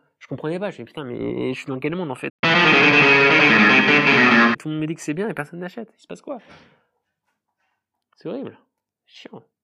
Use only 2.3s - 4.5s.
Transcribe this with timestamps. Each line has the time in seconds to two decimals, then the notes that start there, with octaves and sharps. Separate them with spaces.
2.44 E3
2.55 F3
2.64 D#3
2.73 C#3
2.82 D3
2.93 D3
3.02 C#3
3.31 D#3
3.40 D3
3.49 A2
3.59 G#2
3.69 C3
3.88 D3
4.07 C#3
4.12 A#2
4.17 B2
4.31 A#2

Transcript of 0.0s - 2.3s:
Je comprenais pas. Je me dis, putain, mais je suis dans quel monde, en fait?